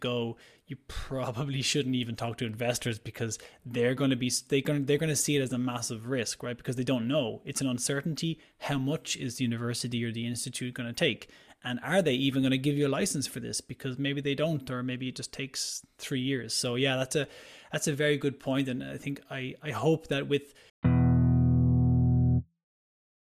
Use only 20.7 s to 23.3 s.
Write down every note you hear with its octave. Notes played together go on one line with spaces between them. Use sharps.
E2 B2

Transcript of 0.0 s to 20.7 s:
go, you probably shouldn't even talk to investors because they're going to be they going they're going to see it as a massive risk, right? Because they don't know. It's an uncertainty. How much is the university or the institute going to take? And are they even going to give you a license for this? Because maybe they don't, or maybe it just takes three years. So yeah, that's a that's a very good point, and I think I I hope that with